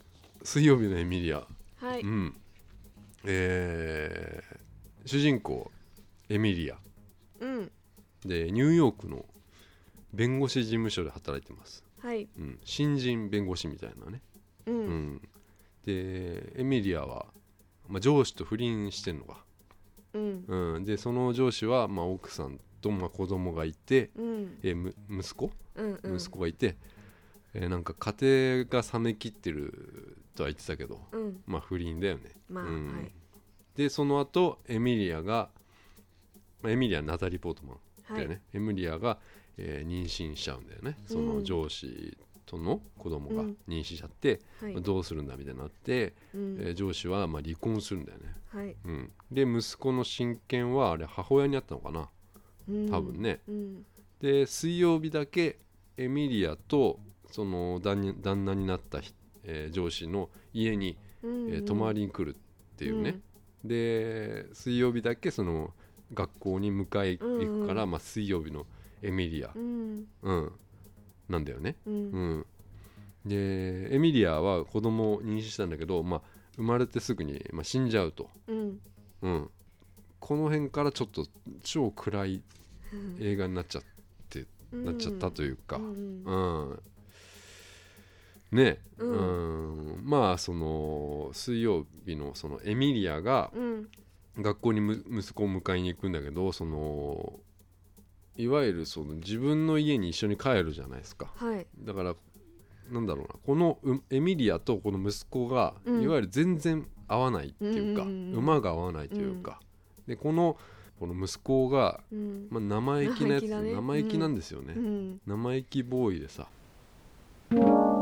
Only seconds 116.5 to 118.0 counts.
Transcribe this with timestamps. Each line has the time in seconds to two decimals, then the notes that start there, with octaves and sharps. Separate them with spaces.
117.51 A#3
117.56 C#4
117.62 G#3
117.67 D4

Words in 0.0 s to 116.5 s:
水曜日のエミリア。はい。うん。えー主人公エミリア。うん。でニューヨークの弁護士事務所で働いてます、はい。うん、新人弁護士みたいなね。うん。う、ん、でエミリアは、まあ、上司と不倫してんのか、うん。うん、でその上司は、まあ、奥さんと、まあ、子供がいて、うん。えむ息子？うんうん。息子がいて、えーなんか家庭が冷めきってるとは言ってたけど、うん。まあ不倫だよね、まあうん。はい。でその後エミリアが、まあ、エミリアナタリー・ポートマンはいだよね、エミリアが、えー妊娠しちゃうんだよね。その上司との子供がうん。妊娠しちゃって、はい。まあどうするんだみたいになって、うん。えー上司はまあ離婚するんだよね、はい。うん、で息子の親権はあれ母親にあったのかな。うん。多分ね。うん。で水曜日だけエミリアとその旦に旦那になったひ、えー上司の家に、うんえー泊まりに来るっていうね、で水曜日だけその学校に迎え行くから、うんまあ、水曜日のエミリア。う、ん。うん、なんだよね。うん。うん、でエミリアは子供を妊娠したんだけど、まあ、生まれてすぐに、まあ、死んじゃうと、うん。うん、この辺からちょっと超暗い映画になっちゃって、なっちゃったというか、ううん。んね。ううん。まあその水曜日のそのエミリアがうん。学校にむ息子を迎えに行くんだけどそのいわゆるその自分の家に一緒に帰るじゃないですか。はい。だからなんだろうな。このうエミリアとこの息子が、うん。いわゆる全然合わないっていうか、うん。うんうん馬が合わないというか、でこのこの息子が、うん。まあ、生意気なやつ生意気なんですよね、うん。生意気ボーイでさ。